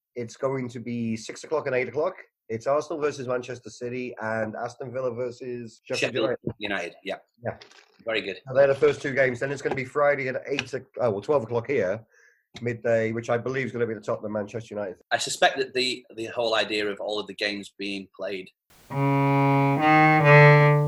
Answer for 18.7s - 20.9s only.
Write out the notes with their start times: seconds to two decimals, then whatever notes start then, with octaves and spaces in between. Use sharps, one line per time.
18.92 C#3
19.79 D#3
20.23 D3